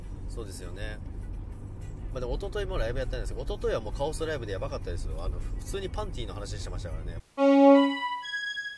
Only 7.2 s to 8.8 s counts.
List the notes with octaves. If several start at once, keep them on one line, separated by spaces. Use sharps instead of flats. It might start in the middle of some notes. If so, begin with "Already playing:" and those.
C#4
B5
G#6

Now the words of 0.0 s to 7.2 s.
そうですよね。まあ、でも一昨日もライブやったんですけど一昨日はもうカオスライブでやばかったですよ。あの普通にパンティーの話してましたからね。